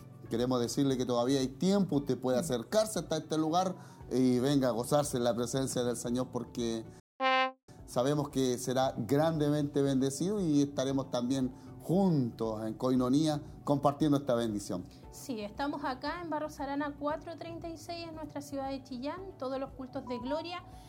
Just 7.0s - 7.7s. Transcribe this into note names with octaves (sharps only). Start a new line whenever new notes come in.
C4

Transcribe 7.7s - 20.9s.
sabemos que será grandemente bendecido y estaremos también juntos en coinonía compartiendo esta bendición. Sí, estamos acá en Barros Arana 436 en nuestra ciudad de Chillán, todos los cultos de gloria.